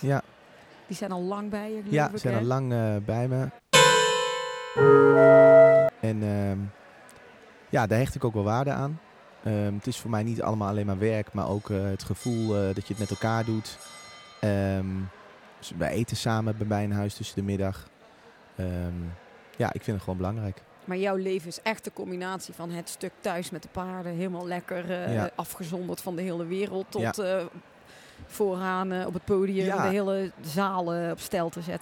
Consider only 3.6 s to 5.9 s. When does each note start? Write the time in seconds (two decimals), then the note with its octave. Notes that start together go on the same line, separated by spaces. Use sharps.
3.74 A4 B4 C5
4.77 C#3 G#4 A#4
5.15 E5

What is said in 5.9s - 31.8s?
En ehm, ja, daar hecht ik ook wel waarde aan. Ehm, het is voor mij niet allemaal alleen maar werk, maar ook eh, het gevoel eh, dat je het met elkaar doet. Dus wij eten samen bij mij in huis tussen de middag. Ehm, ja, ik vind het gewoon belangrijk. Maar jouw leven is echt de combinatie van het stuk thuis met de paarden. Helemaal lekker eh, Ja. afgezonderd van de hele wereld. Tot vooraan eh, op het podium Ja. de hele zaal eh, op stel te zetten.